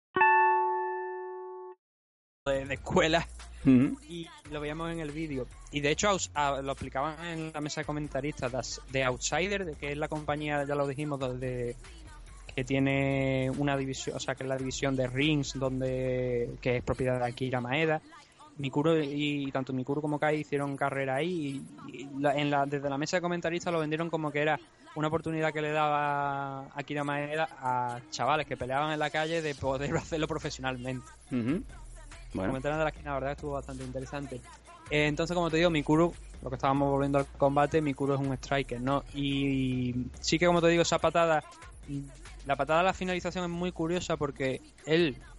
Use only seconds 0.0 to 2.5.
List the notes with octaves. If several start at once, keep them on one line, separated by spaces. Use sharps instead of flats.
F#4 A5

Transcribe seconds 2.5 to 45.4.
De, de escuela. Y lo veíamos en el vídeo. Y de hecho lo explicaban en la mesa de comentaristas de Outsider, que es la compañía, ya lo dijimos, de, que tiene una división, o sea, que es la división de Rings, donde que es propiedad de Akira Maeda. Mikuro y tanto Mikuro como Kai hicieron carrera ahí y, en la, desde la mesa de comentaristas lo vendieron como que era una oportunidad que le daba Akira Maeda a chavales que peleaban en la calle de poder hacerlo profesionalmente. Bueno. El comentario de la esquina, la verdad, estuvo bastante interesante. Eh, entonces, como te digo, Mikuro, lo que estábamos volviendo al combate, Mikuro es un striker, ¿no? Y sí que, como te digo, esa patada la patada a la finalización es muy curiosa porque él